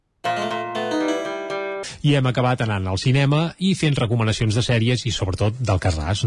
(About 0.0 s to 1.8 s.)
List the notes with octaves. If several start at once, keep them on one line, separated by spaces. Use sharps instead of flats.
A#2 F3
G#3
A3
A#2
A3 B3
D#4
G3
E4
G3
G3